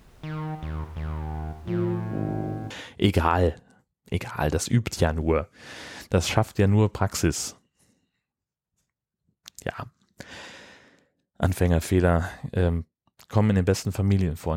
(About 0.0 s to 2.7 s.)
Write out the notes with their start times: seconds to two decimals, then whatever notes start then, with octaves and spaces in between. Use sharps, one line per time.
0.23 D#3
0.63 D#2
0.96 D#2
1.67 A2 F3
2.11 G#1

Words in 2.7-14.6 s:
Egal. Egal. Das übt ja nur. Das schafft ja nur Praxis. Ja. Anfängerfehler ähm, kommen in den besten Familien vor.